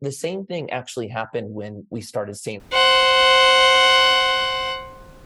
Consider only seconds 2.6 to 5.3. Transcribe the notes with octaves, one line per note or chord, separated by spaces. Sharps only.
C5 F#5